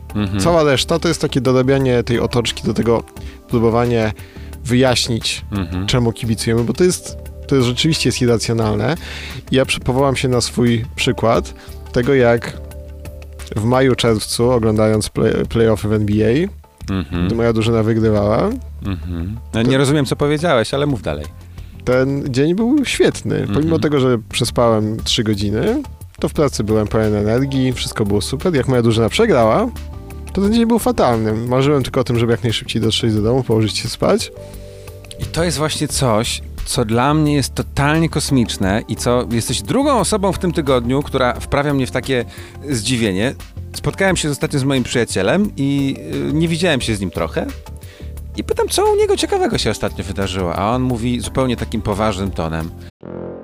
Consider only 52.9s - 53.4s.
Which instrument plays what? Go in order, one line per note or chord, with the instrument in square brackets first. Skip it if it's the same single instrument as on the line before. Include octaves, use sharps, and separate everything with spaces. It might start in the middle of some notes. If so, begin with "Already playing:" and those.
[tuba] F1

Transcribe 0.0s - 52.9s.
Mhm. Cała reszta to jest takie dorabianie tej otoczki do tego, próbowanie wyjaśnić, czemu kibicujemy, bo to jest, to jest rzeczywiście jest irracjonalne. I Ja powołam się na swój przykład tego, jak w maju, czerwcu, oglądając play, playoffy w NBA, Mhm. gdy moja drużyna wygrywała, Mhm. No, nie rozumiem, co powiedziałeś, ale mów dalej. ten dzień był świetny. Pomimo Mhm. tego, że przespałem 3 godziny, to w pracy byłem pełen energii, wszystko było super. Jak moja drużyna przegrała, to ten dzień był fatalny. Marzyłem tylko o tym, żeby jak najszybciej dotrzeć do domu, położyć się spać. I to jest właśnie coś, co dla mnie jest totalnie kosmiczne i co jesteś drugą osobą w tym tygodniu, która wprawia mnie w takie zdziwienie. Spotkałem się ostatnio z moim przyjacielem i y, nie widziałem się z nim trochę. I pytam, co u niego ciekawego się ostatnio wydarzyło, a on mówi zupełnie takim poważnym tonem.